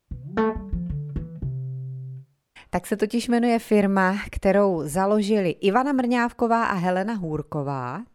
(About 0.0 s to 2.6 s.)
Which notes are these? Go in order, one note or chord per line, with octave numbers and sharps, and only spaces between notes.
B2
G3
A3
G3
F3
D3
E3
C3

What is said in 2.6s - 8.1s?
Tak se totiž jmenuje firma, kterou založili Ivana Mrňávková a Helena Hůrková.